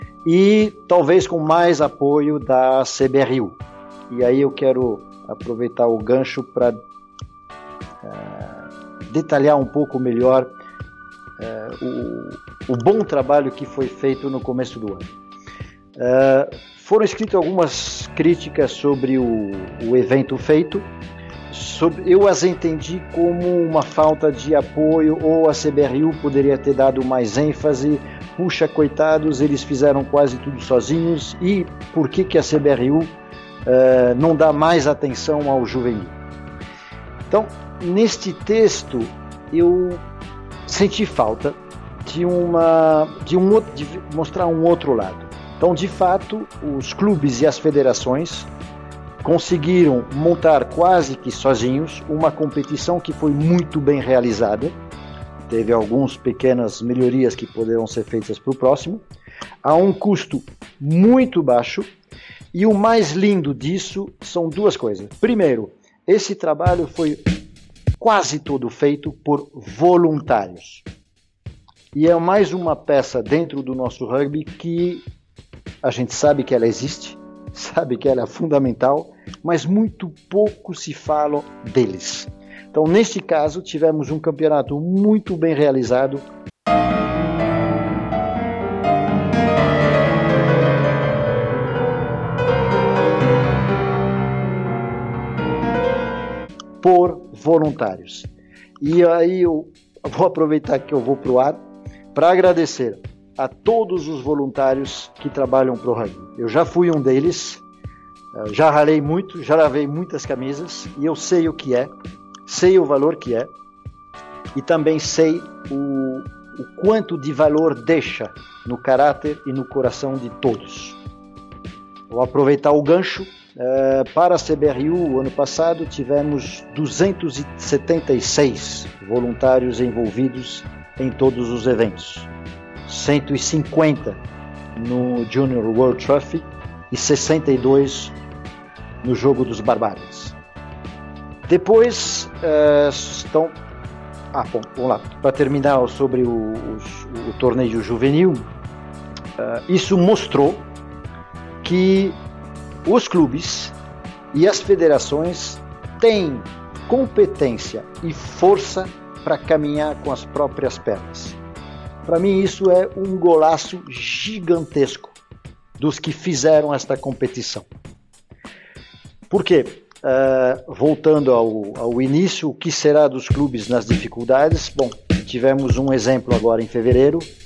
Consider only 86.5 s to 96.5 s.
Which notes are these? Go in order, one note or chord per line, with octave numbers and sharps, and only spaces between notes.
B1 D#5 F5
B1
E3
A2 D5 E5
B1
B1
F#2 E5 F#5
A#3
G3
D3 D#5 F5
F#2
A#3
D#5
D2 D5 E5
A3 D5
C#5 D#5
E3
C#3 C5 D5
B4 C#5
D2
D#5
C5 D5
A3
C5 D5
E1 C5 D5
E1 B4 C#5
C3 B4
A#4
E2 B4
E1
E1
B4
C2 A#4 C5
G3 A#4 C5
D#3 B4 C#5
C3 B4
C2
G3
C2
C2
F#3
A#2
C2
C2
B1 A#4
A#3
B4
C5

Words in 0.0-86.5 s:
e talvez com mais apoio da CBRU. E aí eu quero aproveitar o gancho para uh, detalhar um pouco melhor uh, o, o bom trabalho que foi feito no começo do ano. Uh, foram escritas algumas críticas sobre o, o evento feito. Sobre, eu as entendi como uma falta de apoio, ou a CBRU poderia ter dado mais ênfase. Puxa, coitados, eles fizeram quase tudo sozinhos. E por que, que a CBRU uh, ah, não dá mais atenção ao juvenil? Então, neste texto, eu senti falta de, uma, de, um, de mostrar um outro lado. Então, de fato, os clubes e as federações conseguiram montar quase que sozinhos uma competição que foi muito bem realizada. Teve algumas pequenas melhorias que poderão ser feitas para o próximo, a um custo muito baixo. E o mais lindo disso são duas coisas. Primeiro, esse trabalho foi quase todo feito por voluntários. E é mais uma peça dentro do nosso rugby que a gente sabe que ela existe, sabe que ela é fundamental, mas muito pouco se fala deles. Então, neste caso, tivemos um campeonato muito bem realizado